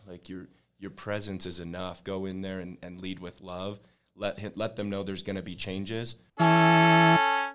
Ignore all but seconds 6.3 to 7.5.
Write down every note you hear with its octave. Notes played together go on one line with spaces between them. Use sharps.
E3 C#4 A4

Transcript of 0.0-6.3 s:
Like your your presence is enough. Go in there and, and lead with love. Let him, let them know there's going to be changes.